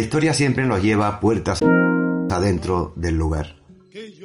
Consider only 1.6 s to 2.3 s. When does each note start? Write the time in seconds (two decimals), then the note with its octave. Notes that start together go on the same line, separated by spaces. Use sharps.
1.61 F3 C4 D#4 A#4